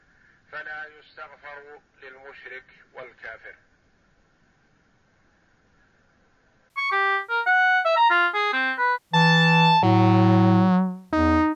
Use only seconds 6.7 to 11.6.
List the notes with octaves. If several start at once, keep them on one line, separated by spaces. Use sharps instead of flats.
C#6
G4
A#4
F#5
E5
A#5
F4
G#4
C4
B4
E3 A5
A2 F#3
E2 D#4